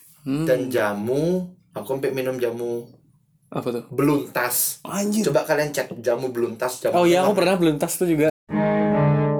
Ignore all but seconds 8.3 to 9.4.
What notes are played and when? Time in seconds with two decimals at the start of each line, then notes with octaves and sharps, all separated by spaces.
8.52 D#3 G#3
8.92 D3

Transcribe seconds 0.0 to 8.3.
dan jamu aku sampai minum jamu Apa tuh? beluntas Anjir. coba kalian cek jamu beluntas jamu Oh iya aku pernah beluntas tuh juga.